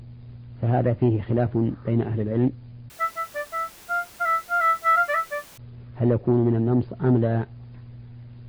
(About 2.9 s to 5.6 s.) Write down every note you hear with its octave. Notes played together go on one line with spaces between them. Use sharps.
E5
E5
D5
E5
F5
F5
E5
F5
E5
E5
F5
D5
E5
D5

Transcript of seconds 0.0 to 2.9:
فهذا فيه خلاف بين أهل العلم